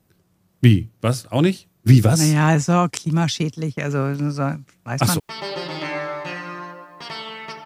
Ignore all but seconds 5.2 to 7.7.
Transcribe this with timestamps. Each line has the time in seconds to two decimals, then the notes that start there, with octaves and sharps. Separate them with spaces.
5.29 A3
5.42 G3
5.56 F3
5.68 D#3
5.81 D3
6.25 F3
7.00 A#3
7.10 A3
7.48 A3